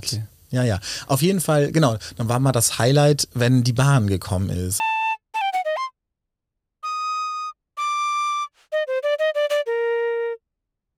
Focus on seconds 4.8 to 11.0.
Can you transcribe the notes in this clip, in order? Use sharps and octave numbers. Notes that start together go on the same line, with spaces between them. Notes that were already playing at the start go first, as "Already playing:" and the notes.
Already playing: A5
A5
G5
F#5
D#5
C6
D#6
D6
D#5
C5
D5
D#5
D5
D5
A#4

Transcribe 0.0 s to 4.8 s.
Okay. Ja, ja. Auf jeden Fall, genau. Dann war mal das Highlight, wenn die Bahn gekommen ist.